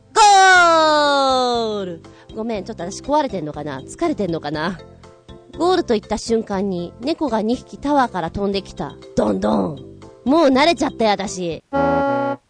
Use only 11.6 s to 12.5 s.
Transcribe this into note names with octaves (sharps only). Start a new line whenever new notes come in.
E2 C#4
B2